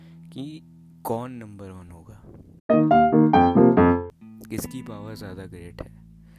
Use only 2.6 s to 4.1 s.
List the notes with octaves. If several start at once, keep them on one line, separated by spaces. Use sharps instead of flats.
D#3 A#3 D#5
D#2 F5
D#3 A#3
F2 G5
C3 F3 A#3
F2